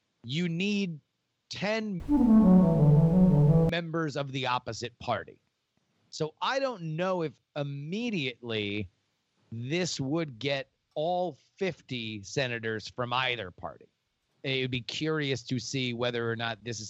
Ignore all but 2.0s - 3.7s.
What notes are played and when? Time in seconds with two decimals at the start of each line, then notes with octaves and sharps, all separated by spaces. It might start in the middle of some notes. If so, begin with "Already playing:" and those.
2.09 D4
2.18 B3
2.25 A3
2.42 F#3
2.60 E3
2.77 D3
2.94 E3
3.11 F#3
3.28 D3
3.45 E3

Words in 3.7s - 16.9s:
members of the opposite party. So I don't know if immediately this would get all 50 senators from either party. It would be curious to see whether or not this is